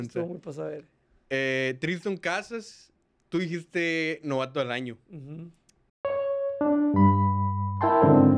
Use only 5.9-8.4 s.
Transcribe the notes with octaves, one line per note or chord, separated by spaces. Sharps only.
C#5
D4
G2 B5
E4 A#4 G5 A5 C6
G#2 D3 D#3 F#3 C4 C#4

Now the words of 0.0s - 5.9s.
estuvo muy pasada de ver. Eh, Tristan Casas, tú dijiste novato del año. Ujú.